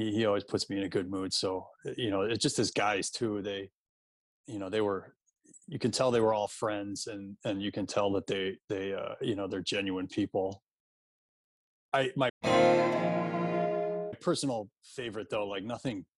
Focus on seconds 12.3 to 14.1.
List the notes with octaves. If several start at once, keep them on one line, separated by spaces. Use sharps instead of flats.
A#2 D#3 A3 C4 F4 C5
F3 G#3 E4 F4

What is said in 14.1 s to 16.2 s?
personal favorite though, like nothing